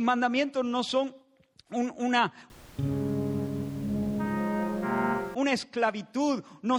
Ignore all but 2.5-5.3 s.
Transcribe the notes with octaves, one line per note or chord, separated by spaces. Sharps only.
G2 C#3 G#3
G1 G#3
F3 F#3 D#4
C3 A#3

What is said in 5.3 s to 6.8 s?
esclavitud, no